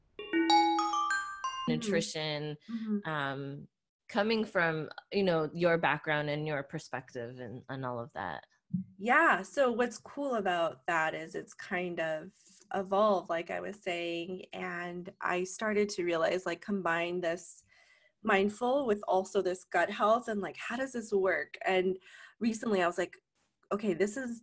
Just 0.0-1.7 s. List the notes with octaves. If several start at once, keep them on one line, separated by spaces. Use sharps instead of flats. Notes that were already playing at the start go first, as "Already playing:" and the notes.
G#4
E4
G#5
D#6
D6
G6
C6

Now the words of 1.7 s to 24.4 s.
nutrition Mhm. um coming from you know your background and your perspective and and all of that Yeah. So what's cool about that is it's kind of evolved, like I was saying, and I started to realize like combine this mindful with also this gut health and like how does this work? And recently I was like, okay, this is